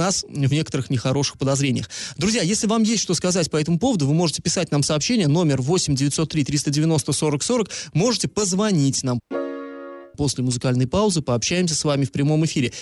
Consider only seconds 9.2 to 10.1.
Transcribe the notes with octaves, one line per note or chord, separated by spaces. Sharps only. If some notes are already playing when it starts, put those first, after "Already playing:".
C#4 F4 A#4 C#5 D#5